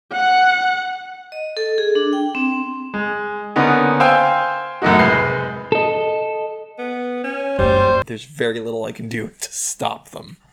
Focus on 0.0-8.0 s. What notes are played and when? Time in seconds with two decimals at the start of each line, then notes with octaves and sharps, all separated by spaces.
0.13 F#5
1.32 D#5
1.57 A4
1.78 G#4
1.95 D4
2.13 G5
2.35 C4
2.94 G#3
3.56 D3 A#3 B3 C#4 D#4
4.00 C5 F5 G5 G#5 E6 G6
4.82 F#2 A2 A3 A#3 D#4 F#4
4.99 F1 G#3 B4 G6 C7
5.72 A4 D#5
6.78 B3
7.24 C#4
7.59 F#2 G3 A#3 C5